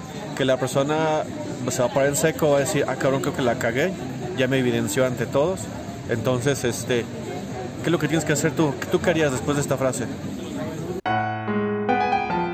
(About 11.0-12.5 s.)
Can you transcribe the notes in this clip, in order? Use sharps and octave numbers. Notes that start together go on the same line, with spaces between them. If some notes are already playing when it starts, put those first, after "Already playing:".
A2 F#5
G#3
B3 G5
G#5
G5
F3 A5